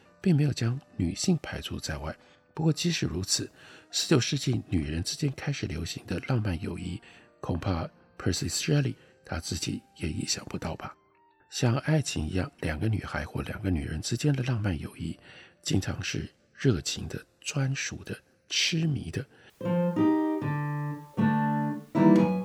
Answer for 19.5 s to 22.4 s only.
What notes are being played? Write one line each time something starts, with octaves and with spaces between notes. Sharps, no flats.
F3 C5
D#4 G4
D3
D3 A3 D4
D#3 E3 F#3 G3 A#3 E4
F#2 G#5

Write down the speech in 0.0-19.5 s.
并没有将女性排除在外。不过，即使如此，十九世纪女人之间开始流行的浪漫友谊，恐怕 Percy Shelley 他自己也意想不到吧。像爱情一样，两个女孩或两个女人之间的浪漫友谊，经常是热情的、专属的、痴迷的。